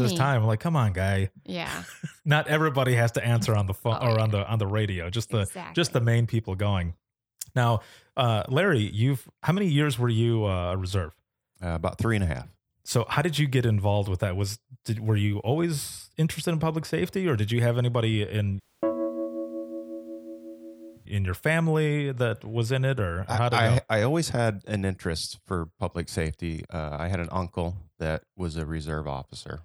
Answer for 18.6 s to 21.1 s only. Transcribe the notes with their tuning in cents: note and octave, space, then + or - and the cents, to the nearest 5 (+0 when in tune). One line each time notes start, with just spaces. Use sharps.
B3 -25 E4 +0 C#5 +0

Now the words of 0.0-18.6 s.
this me?" time?" I'm like, "Come on, guy. yeah, Not everybody has to answer on the phone Oh, or on the on the radio. Just the exactly. just the main people going." Now, uh, Larry, you've how many years were you uh, a reserve? Uh, about three and a half. So how did you get involved with that? Was did, were you always interested in public safety, or did you have anybody in